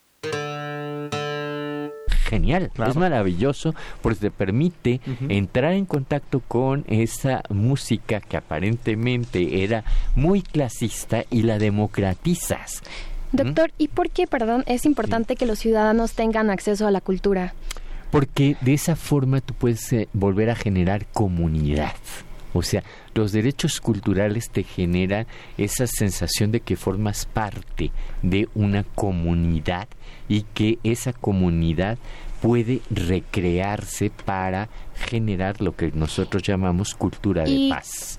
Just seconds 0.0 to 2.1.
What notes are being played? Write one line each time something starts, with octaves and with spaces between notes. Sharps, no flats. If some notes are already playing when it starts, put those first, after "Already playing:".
D#3
D3
D3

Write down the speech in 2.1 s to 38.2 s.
genial, es maravilloso porque te permite entrar en contacto con esa música que aparentemente era muy clasista y la democratizas. Doctor, ¿y por qué, perdón, es importante que los ciudadanos tengan acceso a la cultura? Porque de esa forma tú puedes eh, volver a generar comunidad. O sea, los derechos culturales te generan esa sensación de que formas parte de una comunidad y que esa comunidad puede recrearse para generar lo que nosotros llamamos cultura de paz.